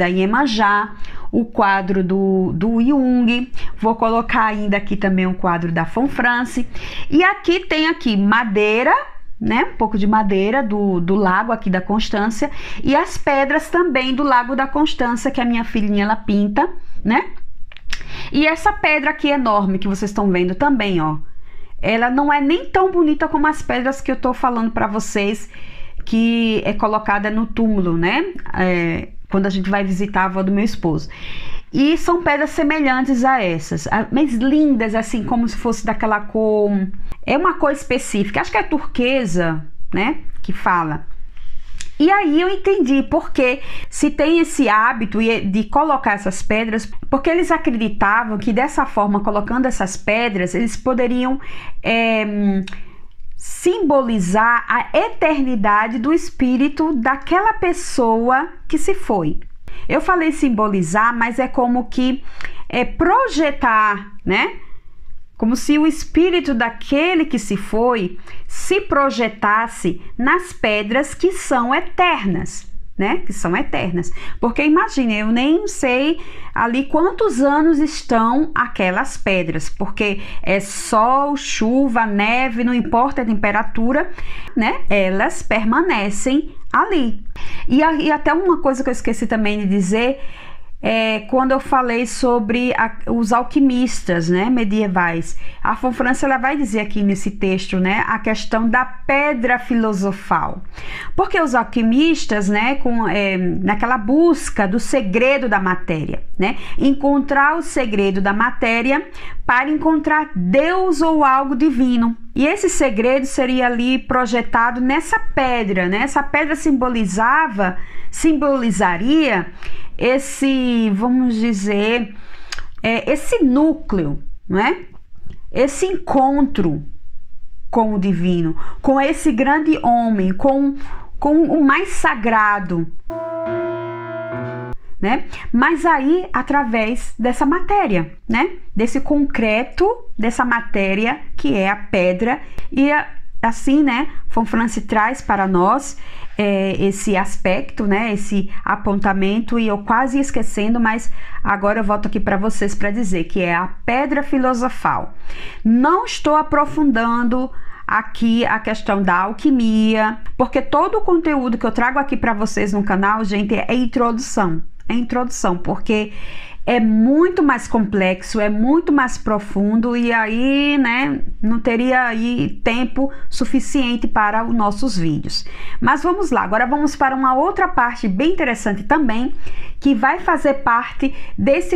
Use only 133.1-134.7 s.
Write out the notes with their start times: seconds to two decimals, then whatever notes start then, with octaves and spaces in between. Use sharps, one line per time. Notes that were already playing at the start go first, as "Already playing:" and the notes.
Already playing: A#2 E4
133.46 A#2
134.32 B2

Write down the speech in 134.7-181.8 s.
né? Mas aí através dessa matéria, né? Desse concreto, dessa matéria que é a pedra e a, assim, né, Fonfrance traz para nós é, esse aspecto, né, esse apontamento e eu quase esquecendo, mas agora eu volto aqui para vocês para dizer que é a pedra filosofal. Não estou aprofundando aqui a questão da alquimia, porque todo o conteúdo que eu trago aqui para vocês no canal, gente, é introdução. É introdução, porque é muito mais complexo, é muito mais profundo e aí, né, não teria aí tempo suficiente para os nossos vídeos. Mas vamos lá, agora vamos para uma outra parte bem interessante também, que vai fazer parte desse